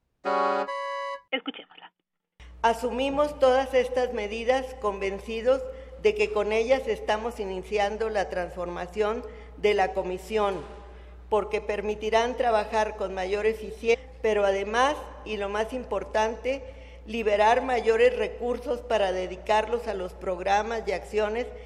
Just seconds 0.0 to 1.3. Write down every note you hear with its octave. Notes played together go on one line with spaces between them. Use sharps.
G3 C#4 F#4 G#4
C#5 B5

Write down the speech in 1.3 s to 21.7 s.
Escuchémosla. Asumimos todas estas medidas convencidos de que con ellas estamos iniciando la transformación de la Comisión, porque permitirán trabajar con mayor eficiencia, pero además, y lo más importante, liberar mayores recursos para dedicarlos a los programas y acciones